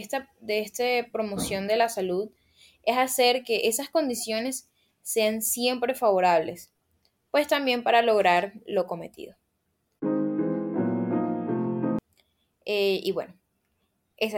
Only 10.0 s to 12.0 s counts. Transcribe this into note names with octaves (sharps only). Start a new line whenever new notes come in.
D#3 G#3 C4 D#4
E3 G#3 C4
A#2 F#3 B3 E4
F3 A#3 D#4
C3 F3 A3
E3 A3 C4 D#4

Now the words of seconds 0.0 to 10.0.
esta, de esta promoción de la salud es hacer que esas condiciones sean siempre favorables, pues también para lograr lo cometido.